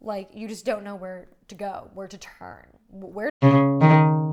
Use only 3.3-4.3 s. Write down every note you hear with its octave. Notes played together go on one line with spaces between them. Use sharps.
C#3
D#3